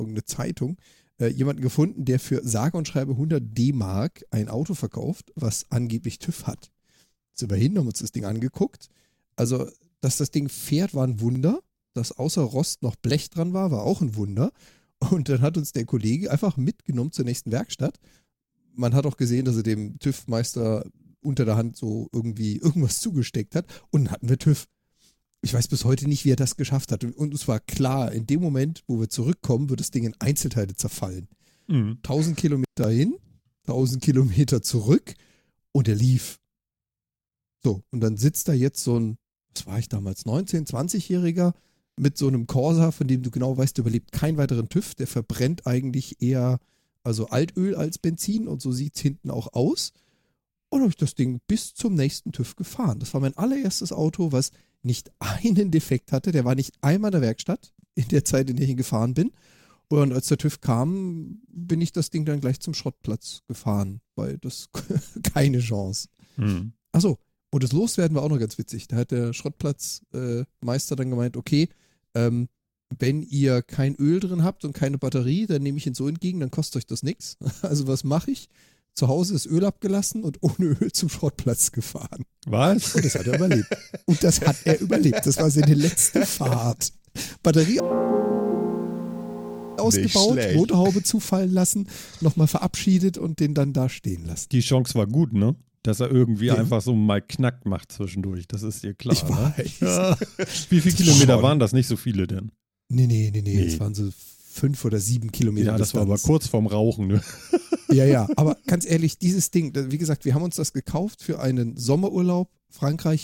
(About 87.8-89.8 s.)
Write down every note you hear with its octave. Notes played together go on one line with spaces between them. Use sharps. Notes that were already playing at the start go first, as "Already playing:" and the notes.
Already playing: A#1 F3 C5
A#1
G#3
A#2
F3